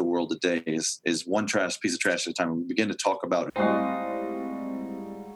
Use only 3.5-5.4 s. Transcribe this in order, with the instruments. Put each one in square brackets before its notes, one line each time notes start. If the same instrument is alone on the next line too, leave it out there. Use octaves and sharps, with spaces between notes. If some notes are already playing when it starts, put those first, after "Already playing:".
[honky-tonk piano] A2 G3 [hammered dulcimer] G#3 F#4 [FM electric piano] C4 [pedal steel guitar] D#4 F5 D#6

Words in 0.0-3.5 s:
the world today is is one trash piece of trash at a time. When we begin to talk about